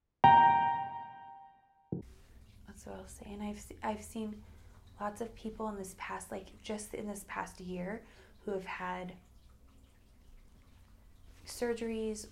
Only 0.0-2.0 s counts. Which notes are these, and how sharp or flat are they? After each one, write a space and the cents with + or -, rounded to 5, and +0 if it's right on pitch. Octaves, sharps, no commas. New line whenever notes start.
G5 +0 A#5 +0